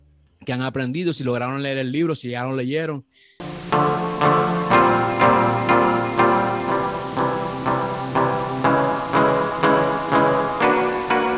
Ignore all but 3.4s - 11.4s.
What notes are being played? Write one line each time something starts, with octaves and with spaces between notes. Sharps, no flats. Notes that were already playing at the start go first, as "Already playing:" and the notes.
Already playing: D3 F3
D3 F3 A3
D3 F3 A3
A#2 G3 C4 F4
A#2 G3 C4 F4
A#2 G3 C4 F4
A#2 G3 C4 F4
C3 E3 G3
C3 E3 G3
C3 E3 G3
C3 E3 G3
C#3 E3 G#3
C#3 E3 G#3
C#3 E3 G#3
C#3 E3 G#3
A#3 D4 F#4 B4
A#3 D4 F#4 B4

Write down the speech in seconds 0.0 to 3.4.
que han aprendido, si lograron leer el libro, si ya lo leyeron,